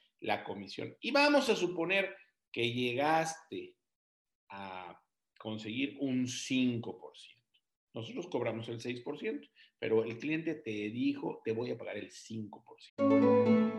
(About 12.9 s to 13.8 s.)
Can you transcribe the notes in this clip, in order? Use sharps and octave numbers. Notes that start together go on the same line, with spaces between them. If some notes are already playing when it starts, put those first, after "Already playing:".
A2 C#4 C#5
A4
A2
B3 B4
A2
A3 A4
E3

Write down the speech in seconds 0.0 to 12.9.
la comisión. Y vamos a suponer que llegaste a conseguir un 5%. Nosotros cobramos el 6%, pero el cliente te dijo, te voy a pagar el 5%.